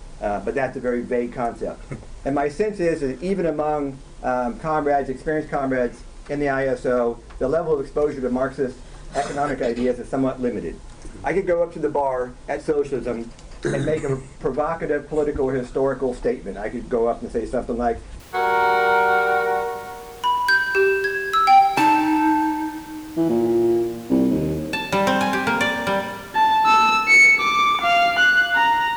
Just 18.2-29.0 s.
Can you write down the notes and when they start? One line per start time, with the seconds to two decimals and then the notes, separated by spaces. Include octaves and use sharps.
18.33 G3 F#4 A#4
20.24 B5
20.48 G6
20.75 G4
21.04 G#6
21.33 E6
21.47 G5
21.77 D#4 A5
23.17 E3
23.29 A#2
24.10 C2
24.31 D#2
24.73 A5
24.92 G3
25.07 C4
25.21 G#5
25.33 G4
25.47 A#3
25.61 D5
25.87 G3
26.35 A5
26.66 E6
27.08 C#7
27.41 D6
27.81 F5
28.19 F#6
28.55 A#5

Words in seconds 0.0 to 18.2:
uh, but that's a very vague concept. And my sense is that even among um, comrades, experienced comrades in the ISO, the level of exposure to Marxist economic ideas is somewhat limited. I could go up to the bar at socialism and make a provocative political or historical statement. I could go up and say something like,